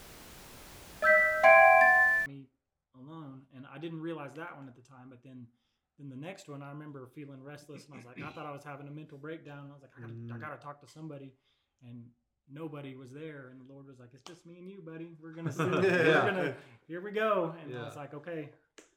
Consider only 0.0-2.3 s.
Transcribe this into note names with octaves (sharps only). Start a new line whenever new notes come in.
D#5 E6 G6 B6
E5 F#5 G5 C6 G#6 D7
A6